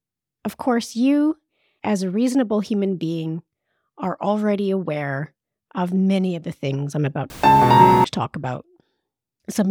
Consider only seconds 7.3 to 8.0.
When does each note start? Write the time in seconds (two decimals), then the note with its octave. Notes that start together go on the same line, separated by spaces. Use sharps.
7.43 C#2 A5
7.61 B2
7.70 A#5
7.80 F#3